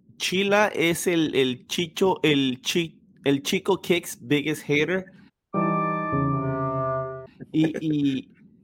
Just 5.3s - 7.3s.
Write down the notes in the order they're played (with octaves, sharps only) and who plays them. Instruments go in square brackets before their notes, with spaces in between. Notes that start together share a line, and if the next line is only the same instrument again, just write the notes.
[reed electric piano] E3 G3 [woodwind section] D#4 A5 D6
[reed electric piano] E2 C#3
[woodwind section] C3